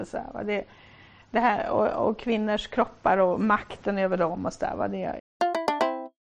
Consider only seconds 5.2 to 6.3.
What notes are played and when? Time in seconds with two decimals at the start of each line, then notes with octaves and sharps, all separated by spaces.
5.41 F4
5.55 E4
5.68 D4
5.81 C4 E4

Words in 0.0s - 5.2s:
Så här, det, det här, och, och, kvinnors kroppar och makten över dem och så där, vad det,